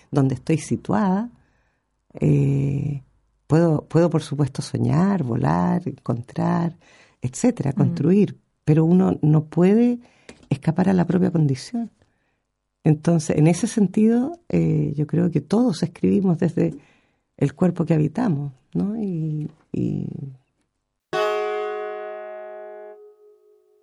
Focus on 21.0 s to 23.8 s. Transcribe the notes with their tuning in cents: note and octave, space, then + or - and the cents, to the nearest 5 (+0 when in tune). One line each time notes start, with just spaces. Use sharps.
G#3 +20 F#4 +0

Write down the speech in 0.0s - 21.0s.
donde estoy situada. Eh, puedo, puedo, por supuesto, soñar, volar, encontrar, etcétera, mm. construir, pero uno no puede escapar a la propia condición. Entonces, en ese sentido, eh, yo creo que todos escribimos desde el cuerpo que habitamos, ¿no? Y,